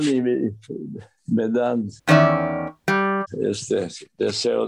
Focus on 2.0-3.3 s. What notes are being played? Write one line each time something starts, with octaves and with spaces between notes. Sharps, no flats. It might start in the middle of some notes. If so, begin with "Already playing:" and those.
E2 D#3 C#4 D5 E5
G3